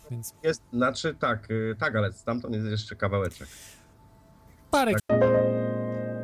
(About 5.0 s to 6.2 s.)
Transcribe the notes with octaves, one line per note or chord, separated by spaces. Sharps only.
A#2 G#3 C4 D#5
C5
D#5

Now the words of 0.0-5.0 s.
więc Jest, znaczy tak, tak, ale stamtąd jest jeszcze kawałeczek. Parę Tak.